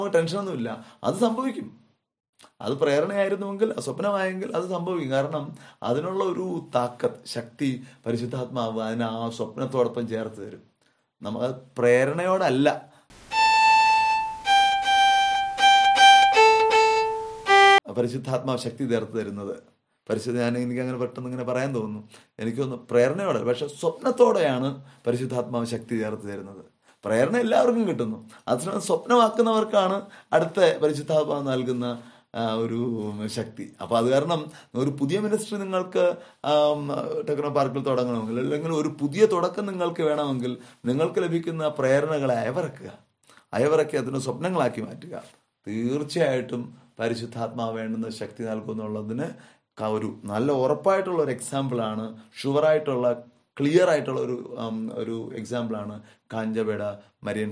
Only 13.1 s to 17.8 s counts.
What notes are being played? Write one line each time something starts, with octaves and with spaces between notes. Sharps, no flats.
A5
G5
G5
G5
G5
A4
A4
G4